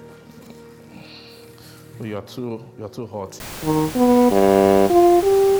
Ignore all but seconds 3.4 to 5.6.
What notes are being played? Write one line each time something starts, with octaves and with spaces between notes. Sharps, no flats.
D#3
B3
G2
F4
G4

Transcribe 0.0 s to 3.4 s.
You are too you are too hot.